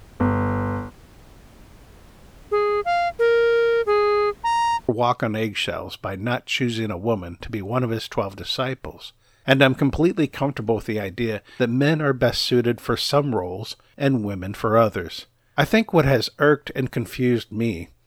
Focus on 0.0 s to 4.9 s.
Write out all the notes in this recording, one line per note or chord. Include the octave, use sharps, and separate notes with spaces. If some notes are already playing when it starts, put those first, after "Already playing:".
G1
G#4
F5
A#4
G#4
A#5